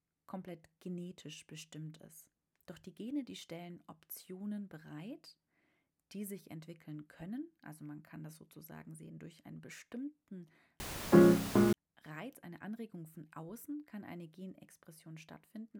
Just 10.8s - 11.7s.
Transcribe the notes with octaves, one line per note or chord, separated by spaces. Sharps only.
A#2 F3 G#3 C#4
A#2 G#3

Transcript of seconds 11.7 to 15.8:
Reiz, eine Anregung von außen kann eine Genexpression stattfinden.